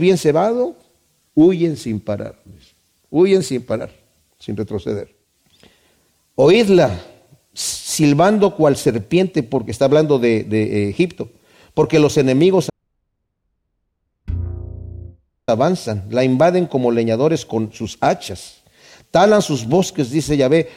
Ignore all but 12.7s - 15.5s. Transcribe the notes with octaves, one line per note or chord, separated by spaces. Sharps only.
A#1 F2